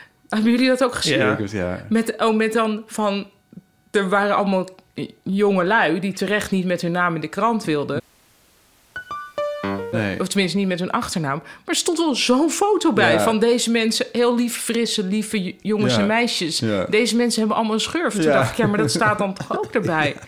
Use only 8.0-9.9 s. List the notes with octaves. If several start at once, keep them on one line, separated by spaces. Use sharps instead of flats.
F#6
D6
D5
G2
A#4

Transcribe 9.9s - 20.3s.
Nee. Of tenminste niet met hun achternaam. Maar er stond wel zo'n foto bij Ja. van deze mensen. Heel lief, frisse, lieve jongens Ja. en meisjes. Ja. Deze mensen hebben allemaal een schurft. Toen dacht ik, ja, maar dat staat dan toch ook erbij?